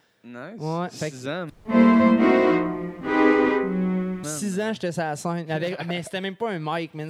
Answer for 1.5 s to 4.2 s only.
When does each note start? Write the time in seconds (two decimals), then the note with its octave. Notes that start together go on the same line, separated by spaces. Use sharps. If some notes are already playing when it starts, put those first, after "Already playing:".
1.69 G3 A3 A#3 E4 C5
2.19 C4 D#4 E4 F#4 A#4 C5
2.51 F3
3.04 C4 D#4 G4 G#4 B4
3.62 F#3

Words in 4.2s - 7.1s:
six ans, j'étais sur la scène. Avec, mais c'était même pas un mic, man.